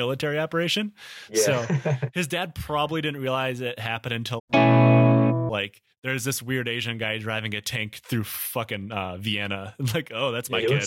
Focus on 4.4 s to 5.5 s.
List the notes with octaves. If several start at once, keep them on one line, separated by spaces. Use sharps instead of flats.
B2 E3 A3 C#4